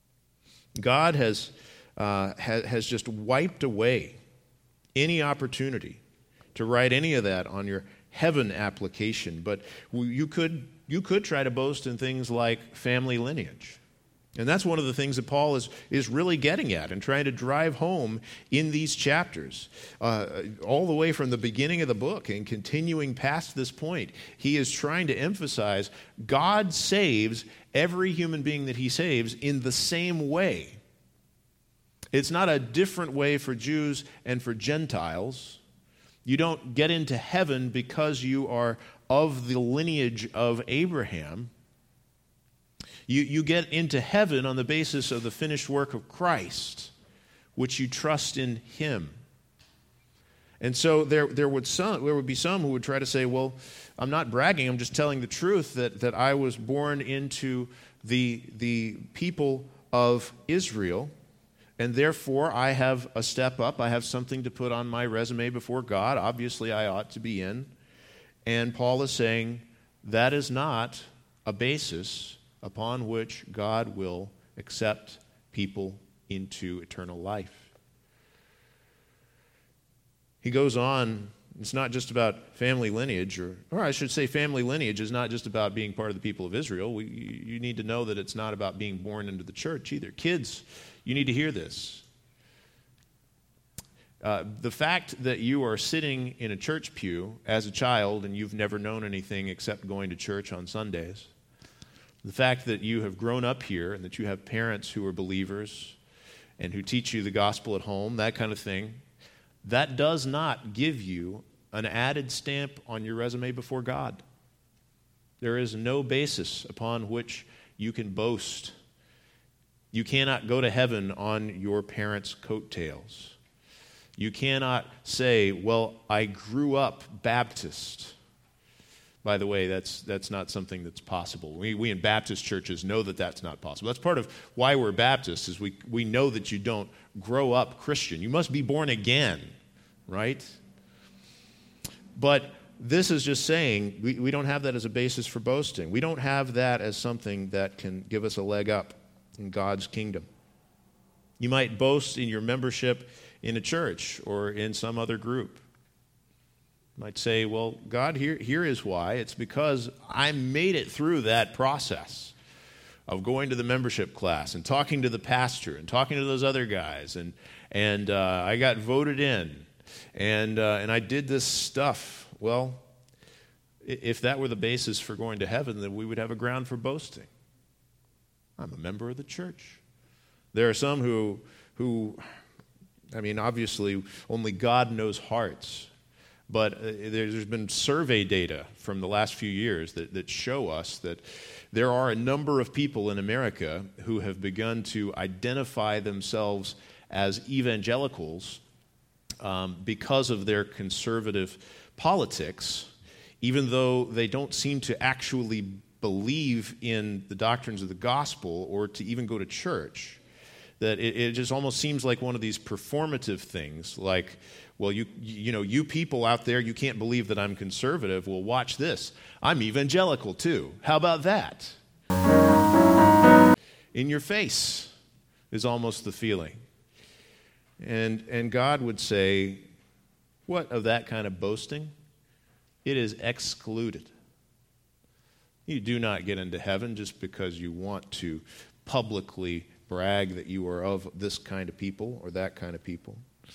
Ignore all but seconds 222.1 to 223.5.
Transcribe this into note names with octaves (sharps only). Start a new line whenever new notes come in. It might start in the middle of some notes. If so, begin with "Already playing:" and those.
Already playing: F#2
D#3 G#3 C#4
G#2
F#3 C#4 E4
G#2
F#3 B3 D#4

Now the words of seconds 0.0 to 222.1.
God has, uh, ha, has just wiped away any opportunity to write any of that on your heaven application. But you could, you could try to boast in things like family lineage. And that's one of the things that Paul is, is really getting at and trying to drive home in these chapters. Uh, all the way from the beginning of the book and continuing past this point, he is trying to emphasize God saves every human being that he saves in the same way. It's not a different way for Jews and for Gentiles. You don't get into heaven because you are of the lineage of Abraham. You, you get into heaven on the basis of the finished work of Christ, which you trust in Him. And so there, there, would some, there would be some who would try to say, well, I'm not bragging, I'm just telling the truth that, that I was born into the, the people of Israel, and therefore I have a step up. I have something to put on my resume before God. Obviously, I ought to be in. And Paul is saying that is not a basis upon which God will accept people into eternal life. He goes on, it's not just about family lineage, or, or I should say, family lineage is not just about being part of the people of Israel. We, you need to know that it's not about being born into the church either. Kids, you need to hear this. Uh, the fact that you are sitting in a church pew as a child and you've never known anything except going to church on Sundays, the fact that you have grown up here and that you have parents who are believers and who teach you the gospel at home, that kind of thing, that does not give you an added stamp on your resume before God. There is no basis upon which you can boast. You cannot go to heaven on your parents' coattails. You cannot say, Well, I grew up Baptist. By the way, that's, that's not something that's possible. We, we in Baptist churches know that that's not possible. That's part of why we're Baptists, is we, we know that you don't grow up Christian. You must be born again, right? But this is just saying we, we don't have that as a basis for boasting. We don't have that as something that can give us a leg up in God's kingdom. You might boast in your membership in a church or in some other group. Might say, Well, God, here, here is why. It's because I made it through that process of going to the membership class and talking to the pastor and talking to those other guys, and, and uh, I got voted in, and, uh, and I did this stuff. Well, if that were the basis for going to heaven, then we would have a ground for boasting. I'm a member of the church. There are some who, who I mean, obviously, only God knows hearts. But uh, there's been survey data from the last few years that, that show us that there are a number of people in America who have begun to identify themselves as evangelicals um, because of their conservative politics, even though they don't seem to actually believe in the doctrines of the gospel or to even go to church. That it, it, just almost seems like one of these performative things like well you you know you people out there you can't believe that i'm conservative. Well watch this. I'm evangelical too. How about that?